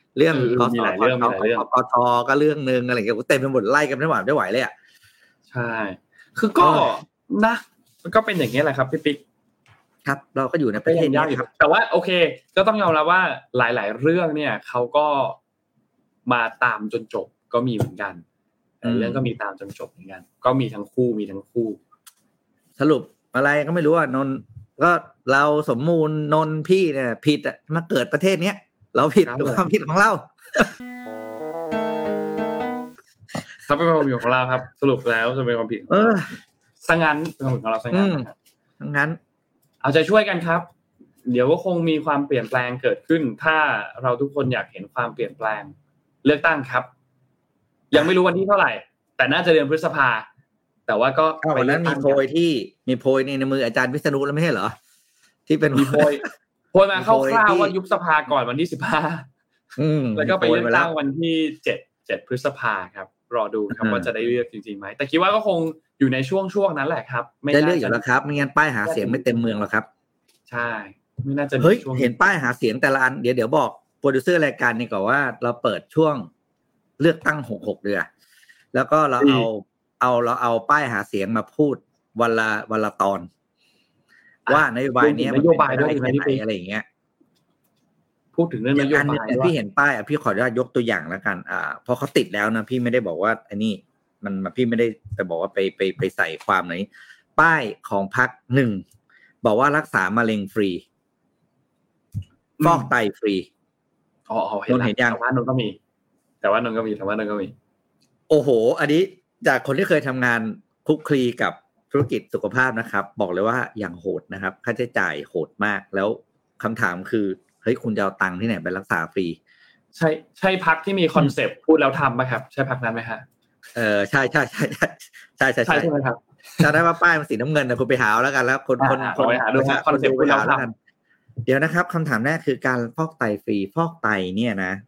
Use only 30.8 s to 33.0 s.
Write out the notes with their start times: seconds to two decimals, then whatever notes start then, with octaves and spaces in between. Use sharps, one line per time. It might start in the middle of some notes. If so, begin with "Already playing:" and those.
Already playing: B3
31.05 A2
31.39 D#3
31.53 E3
31.66 D#3
31.72 A3
32.05 G#3
32.37 A3
32.60 B3